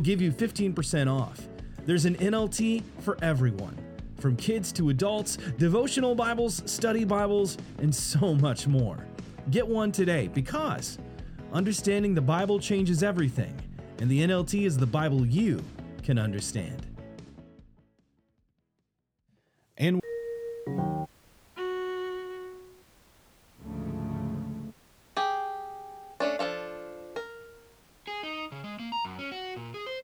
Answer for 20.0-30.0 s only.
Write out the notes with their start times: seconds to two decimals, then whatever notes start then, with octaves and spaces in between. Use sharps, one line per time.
20.03 A#4
20.67 C#3 F#3
20.78 D#2 G5
21.57 F#4
23.60 D2 G#2 C#3 F3 A3
25.17 G4 G#4
26.20 A3 C#4 D4
26.39 F3 D4 A4 F5
27.16 A#4
28.07 G#4
28.23 D#4
28.52 C#3
28.64 G#3
28.79 A#3
28.92 A#5
29.05 F#2
29.19 C#4
29.32 F#4
29.56 A#2
29.74 G#4
29.87 C5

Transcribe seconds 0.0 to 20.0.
give you 15% off. There's an NLT for everyone, from kids to adults, devotional Bibles, study Bibles, and so much more. Get one today because understanding the Bible changes everything, and the NLT is the Bible you can understand. And